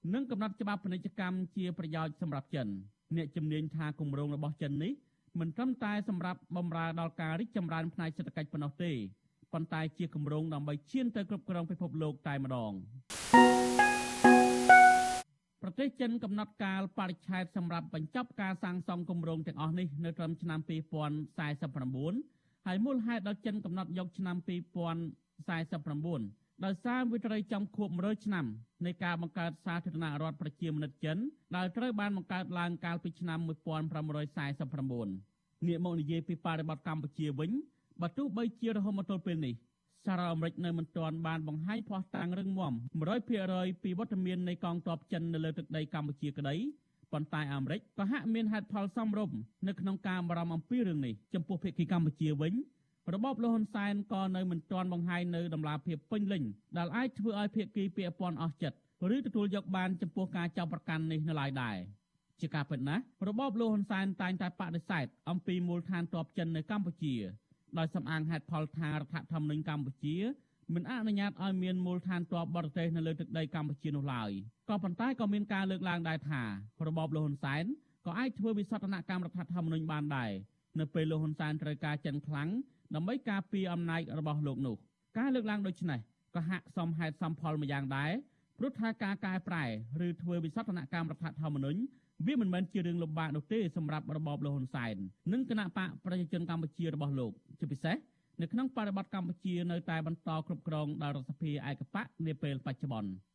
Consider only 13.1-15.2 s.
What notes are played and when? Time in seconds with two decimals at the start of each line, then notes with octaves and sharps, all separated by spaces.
13.33 B3 F#4 A#5
13.79 G#5
14.24 B3 F#4 G#5
14.69 F#5